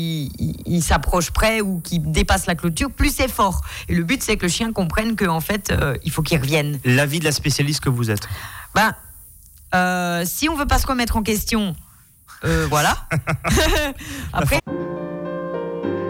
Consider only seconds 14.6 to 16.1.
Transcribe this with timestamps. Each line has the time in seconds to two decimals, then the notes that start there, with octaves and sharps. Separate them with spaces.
14.67 E2 D3 F3 C5
14.96 D5
15.25 C5
15.54 A#4
15.83 G2 F3 C5